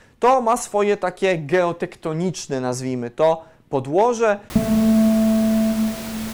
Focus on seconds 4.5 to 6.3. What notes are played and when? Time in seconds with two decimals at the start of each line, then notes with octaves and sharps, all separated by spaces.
4.55 A3